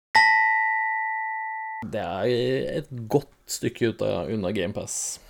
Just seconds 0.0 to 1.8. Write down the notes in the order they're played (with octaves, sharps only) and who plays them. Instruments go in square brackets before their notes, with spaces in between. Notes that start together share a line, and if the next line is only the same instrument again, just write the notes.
[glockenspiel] A5 A#6 B6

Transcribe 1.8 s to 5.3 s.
det er et godt stykke ut av, unna GamePass.